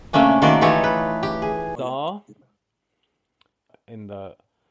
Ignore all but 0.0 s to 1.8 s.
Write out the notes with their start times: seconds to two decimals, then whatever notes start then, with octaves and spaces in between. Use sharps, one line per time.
0.13 C3 A3 A#3 C#4 D4
0.42 D#3 A3 A#3 F#4 C5 D5
0.61 E3 D#4 F4 G4 A4 C#5
0.84 B4
1.23 G4
1.42 G#4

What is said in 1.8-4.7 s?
star in the